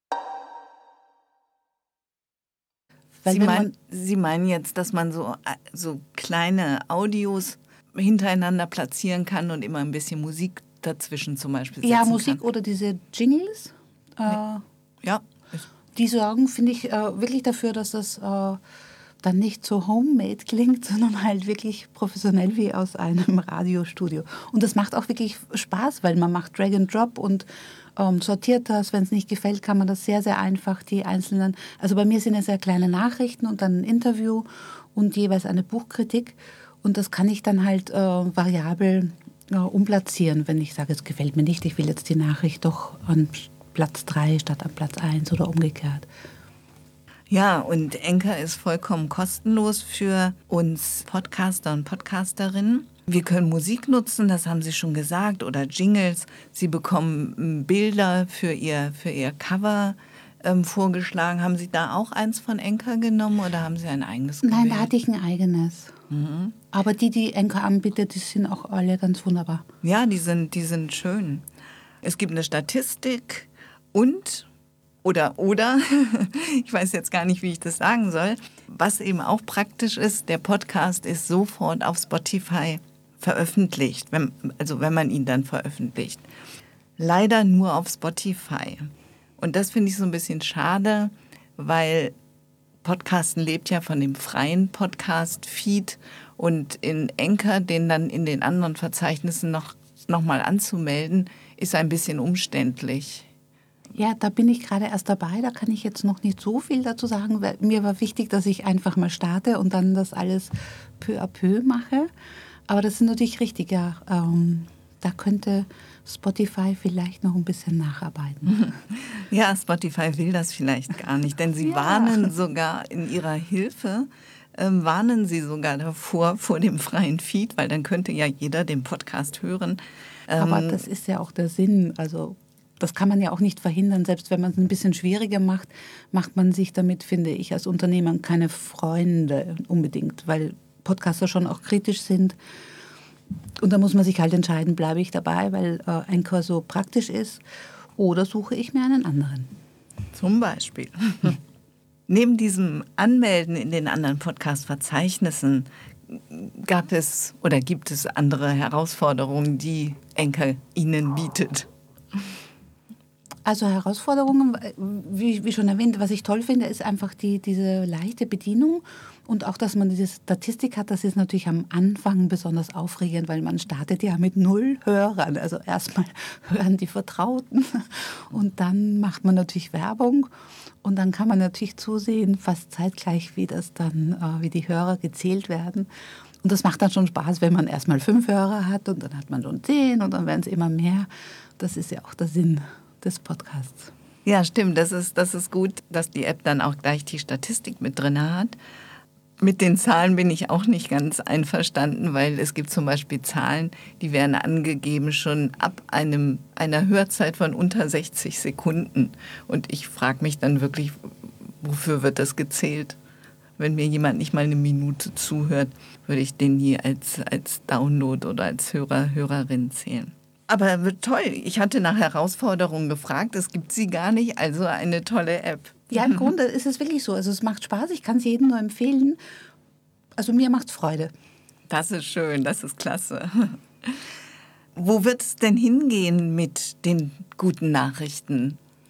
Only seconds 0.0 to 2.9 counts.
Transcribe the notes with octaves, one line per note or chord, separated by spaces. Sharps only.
G5 A#5